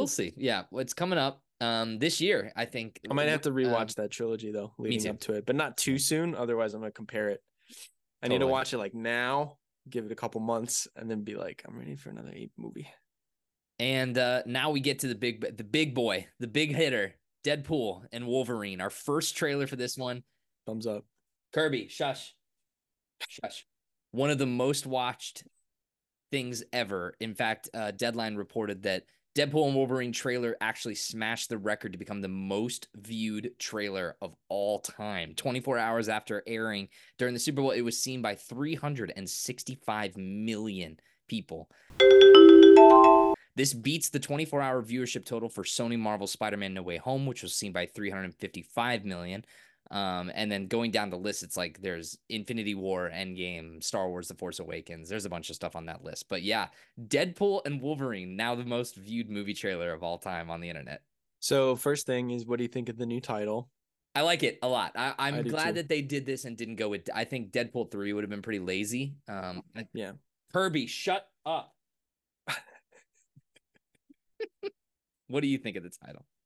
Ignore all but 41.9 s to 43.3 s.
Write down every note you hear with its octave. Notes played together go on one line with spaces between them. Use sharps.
G4 C5
G4
G4
E4
G4
G4
E5 A5
G5 C6
E5 A5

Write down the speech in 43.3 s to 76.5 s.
This beats the 24 hour viewership total for Sony Marvel Spider Man No Way Home, which was seen by 355 million. Um, and then going down the list, it's like there's Infinity War, Endgame, Star Wars, The Force Awakens. There's a bunch of stuff on that list. But yeah, Deadpool and Wolverine, now the most viewed movie trailer of all time on the internet. So first thing is, what do you think of the new title? I like it a lot. I, I'm I glad too. that they did this and didn't go with. I think Deadpool 3 would have been pretty lazy. Um, Yeah. Kirby, shut up. what do you think of the title?